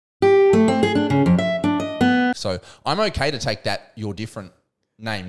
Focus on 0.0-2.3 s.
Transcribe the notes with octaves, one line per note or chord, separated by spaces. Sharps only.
G4
A3
C4
G#4
D4
C#3
F2
E5
D4
D#5
B3